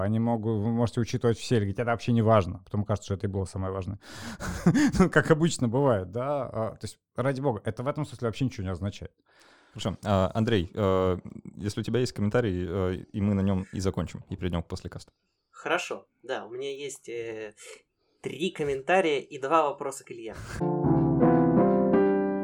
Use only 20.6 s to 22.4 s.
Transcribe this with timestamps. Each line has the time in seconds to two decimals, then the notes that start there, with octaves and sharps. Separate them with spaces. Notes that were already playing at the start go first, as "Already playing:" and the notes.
Already playing: D3 F3
20.84 D2 C3 E3
21.20 C3 E3 B3 F4 B4
21.56 G3 C4 F4 C5
21.93 G3 D4 G4